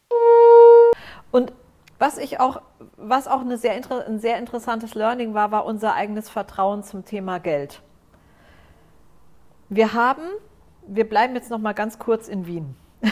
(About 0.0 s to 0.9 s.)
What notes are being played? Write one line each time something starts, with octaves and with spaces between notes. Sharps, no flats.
A#4